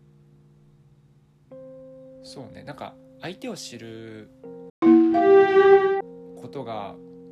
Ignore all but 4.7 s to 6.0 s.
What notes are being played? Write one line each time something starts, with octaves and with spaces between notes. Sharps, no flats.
A#3 E4
G4 F5